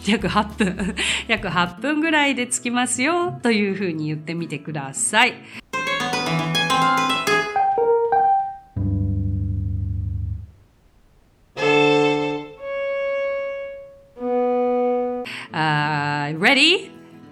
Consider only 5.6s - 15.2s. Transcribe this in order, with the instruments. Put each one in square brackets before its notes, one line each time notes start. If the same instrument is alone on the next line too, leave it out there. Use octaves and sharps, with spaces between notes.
[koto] C5
C#5
B3
B4
E3
E3
G#5
C4
F5
B4
E5
G#4
[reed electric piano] G5
A#4
G5
[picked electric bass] D1 G2
[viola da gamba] D3 A4 C5
[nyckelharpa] C#5
B3